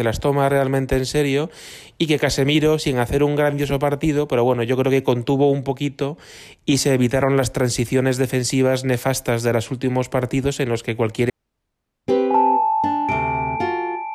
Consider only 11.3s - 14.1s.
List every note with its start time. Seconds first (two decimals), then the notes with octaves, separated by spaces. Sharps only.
12.08 C4 G4 B4
12.31 G#5 A5
12.84 D4
13.09 D2 C3 D7
13.60 F4 F#4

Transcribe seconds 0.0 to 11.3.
las toma realmente en serio y que Casemiro, sin hacer un grandioso partido, pero bueno, yo creo que contuvo un poquito y se evitaron las transiciones defensivas nefastas de los últimos partidos en los que cualquier